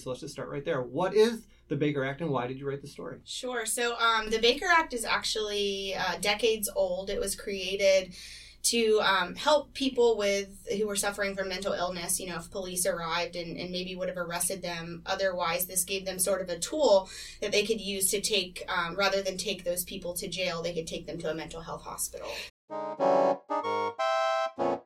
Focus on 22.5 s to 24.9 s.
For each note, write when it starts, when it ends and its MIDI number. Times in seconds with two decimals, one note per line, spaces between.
22.70 22.93 50
22.70 22.93 56
22.70 22.93 63
22.99 23.31 50
22.99 23.31 52
22.99 23.31 54
22.99 23.31 55
22.99 23.31 61
23.50 23.59 62
23.50 23.59 63
23.50 23.59 68
23.64 23.88 44
23.64 23.88 70
23.64 23.88 85
23.99 24.45 76
23.99 24.45 79
23.99 24.45 84
24.59 24.74 41
24.59 24.74 46
24.59 24.74 57
24.59 24.74 59
24.59 24.74 61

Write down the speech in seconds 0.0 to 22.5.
So let's just start right there. What is the Baker Act, and why did you write the story? Sure. So um, the Baker Act is actually uh, decades old. It was created to um, help people with who were suffering from mental illness. You know, if police arrived and, and maybe would have arrested them otherwise, this gave them sort of a tool that they could use to take um, rather than take those people to jail, they could take them to a mental health hospital.